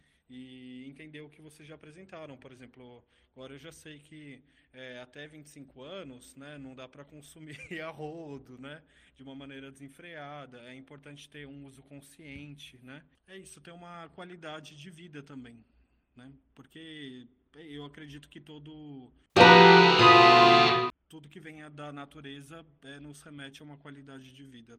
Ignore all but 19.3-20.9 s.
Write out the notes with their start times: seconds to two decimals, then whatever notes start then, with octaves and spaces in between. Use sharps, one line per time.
19.36 F3 F#4 G4 A4 B4 A#5
19.99 B2 F4 B5 D#6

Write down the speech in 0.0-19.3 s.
e entender o que vocês já apresentaram. Por exemplo, agora eu já sei que é, até 25 anos né, não dá para consumir a rodo, né, de uma maneira desenfreada. É importante ter um uso consciente. Né? É isso, ter uma qualidade de vida também. Né? Porque eu acredito que todo